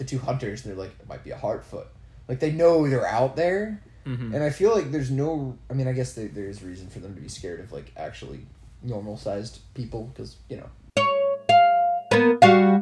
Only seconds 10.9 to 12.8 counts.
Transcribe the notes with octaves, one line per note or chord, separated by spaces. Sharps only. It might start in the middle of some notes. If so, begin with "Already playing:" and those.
C#5
F5
A#3 B3
G3 F#4 F5